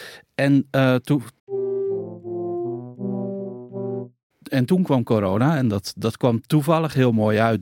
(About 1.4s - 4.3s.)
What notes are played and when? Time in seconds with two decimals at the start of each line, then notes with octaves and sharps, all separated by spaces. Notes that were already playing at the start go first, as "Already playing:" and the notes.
1.50 B2 G4
1.87 A2 F3
2.24 A2 F3 F4
2.61 B2
2.97 B2 G3
3.36 B2
3.72 B2 G3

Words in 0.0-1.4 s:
En toen